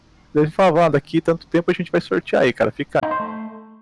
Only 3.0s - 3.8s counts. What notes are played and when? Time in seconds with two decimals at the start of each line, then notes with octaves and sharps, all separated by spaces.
3.03 D#4
3.11 C5
3.20 A3